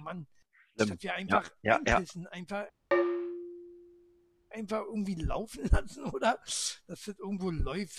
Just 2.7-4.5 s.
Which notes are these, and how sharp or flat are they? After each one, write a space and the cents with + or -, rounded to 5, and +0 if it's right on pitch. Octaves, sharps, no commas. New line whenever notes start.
F4 +0 C#5 +0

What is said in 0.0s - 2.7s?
Mann. Schlimm. Statt wir einfach ja, ja. anpissen, einfach,